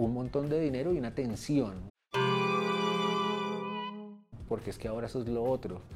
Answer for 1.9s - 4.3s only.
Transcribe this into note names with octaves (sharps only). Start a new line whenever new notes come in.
C3 F3 G#3 B4 D6